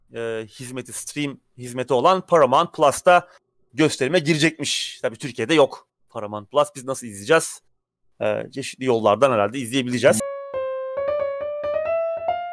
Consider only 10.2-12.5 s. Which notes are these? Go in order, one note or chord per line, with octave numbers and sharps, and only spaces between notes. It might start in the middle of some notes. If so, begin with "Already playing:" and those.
Already playing: C#5
C5
C#5
D5
C#5
D5
D5
D#5
E5
E5
F5